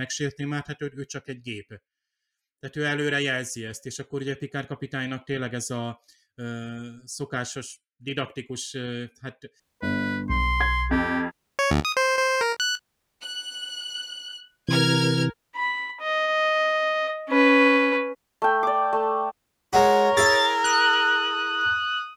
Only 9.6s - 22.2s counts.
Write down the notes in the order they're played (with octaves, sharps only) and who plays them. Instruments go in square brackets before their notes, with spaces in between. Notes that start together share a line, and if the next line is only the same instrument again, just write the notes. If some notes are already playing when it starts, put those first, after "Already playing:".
[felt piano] G1 [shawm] B4
[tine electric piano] B1 [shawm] C6
[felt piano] G#6
[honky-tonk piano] F2 [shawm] G4
[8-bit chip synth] C#5
D2
D#6
C5
C5
A#4
F#6
[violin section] F#6
[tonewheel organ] C3 E3 [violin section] A#4 F6 G#6
[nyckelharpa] B5
D#5
C#4 B4
[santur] A3 G5
D5 D6
A3
[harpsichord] G#3 F#4 [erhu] A#4 [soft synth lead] C#5
[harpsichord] E4 G#4 [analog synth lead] A6
[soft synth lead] D#6 [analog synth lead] F#6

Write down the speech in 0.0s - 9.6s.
megsértni, mert hát ő, ő csak egy gép. Tehát ő előre jelzi ezt, és akkor ugye Picard kapitánynak tényleg ez a ö, szokásos didaktikus hát,